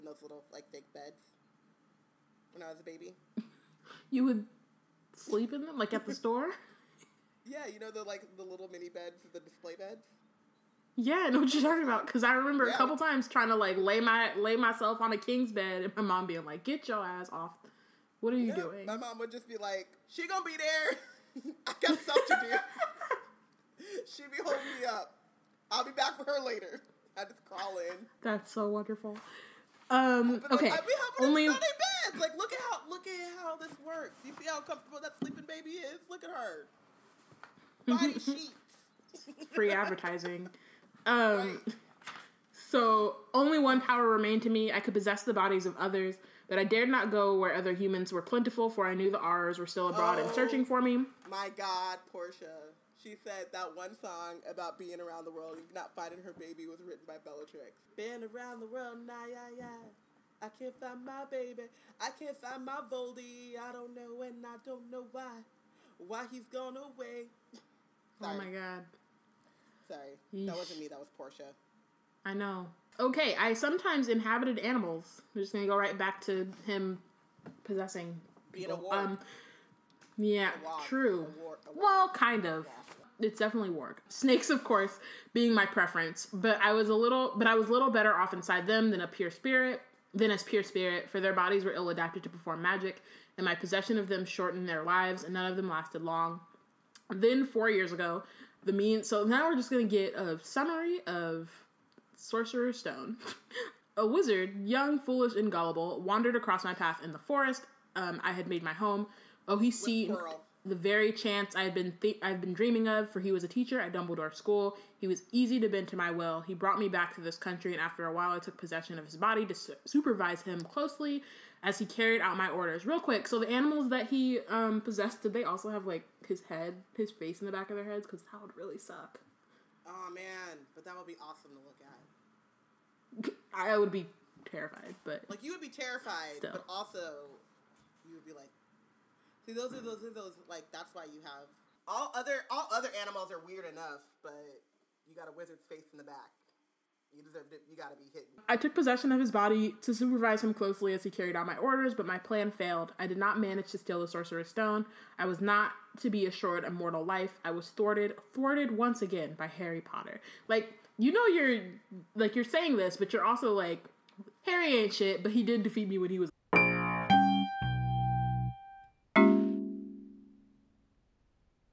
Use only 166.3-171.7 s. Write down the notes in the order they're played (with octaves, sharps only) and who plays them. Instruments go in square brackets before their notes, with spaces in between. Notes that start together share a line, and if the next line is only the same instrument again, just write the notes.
[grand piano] A#1 D7
[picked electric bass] G3 C#4 [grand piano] G5
[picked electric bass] B1
[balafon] G#3 A#3 C#4 F4 G4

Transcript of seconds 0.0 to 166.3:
those little like fake beds when I was a baby. You would sleep in them like at the store? Yeah, you know the like the little mini beds, the display beds. Yeah, I know what you're talking about. Because I remember yeah. a couple times trying to like lay my lay myself on a king's bed, and my mom being like, "Get your ass off! What are you yeah, doing?" My mom would just be like, "She gonna be there. I got stuff to do." she be holding me up. I'll be back for her later. I just crawl in. That's so wonderful. Um, okay. Like, I be helping Only... them beds. Like, look at how look at how this works. You see how comfortable that sleeping baby is? Look at her. Body sheets. Free advertising. Um, right. So only one power remained to me. I could possess the bodies of others, but I dared not go where other humans were plentiful, for I knew the Aurors were still abroad oh, and searching for me. My God, Portia. She said that one song about being around the world and not finding her baby was written by Bellatrix. Been around the world, nah, yeah, yeah. I can't find my baby. I can't find my Voldy. I don't know and I don't know why. Why he's gone away. oh my god. Sorry, that wasn't me. That was Portia. I know. Okay, I sometimes inhabited animals. We're just gonna go right back to him possessing. Being a people. warg. Um, yeah, true. A war- a well, kind of. It's definitely warg. Snakes, of course, being my preference, but I was a little, but I was a little better off inside them than a pure spirit. Than as pure spirit, for their bodies were ill adapted to perform magic, and my possession of them shortened their lives, and none of them lasted long. Then four years ago, the mean. So now we're just gonna get a summary of Sorcerer's Stone. a wizard, young, foolish, and gullible, wandered across my path in the forest. Um, I had made my home. Oh, he seen Pearl. the very chance I had been th- I've been dreaming of. For he was a teacher at Dumbledore School. He was easy to bend to my will. He brought me back to this country, and after a while, I took possession of his body to su- supervise him closely as he carried out my orders. Real quick, so the animals that he um, possessed, did they also have like his head, his face in the back of their heads? Because that would really suck. Oh man, but that would be awesome to look at. I would be terrified, but Like you would be terrified, Still. but also you would be like, see, those are those are those like that's why you have all other all other animals are weird enough, but you got a wizard's face in the back. You deserve it. You got to be hidden. I took possession of his body to supervise him closely as he carried out my orders, but my plan failed. I did not manage to steal the Sorcerer's Stone. I was not to be assured a mortal life. I was thwarted, thwarted once again by Harry Potter. Like, you know, you're like you're saying this, but you're also like, Harry ain't shit. But he did defeat me when he was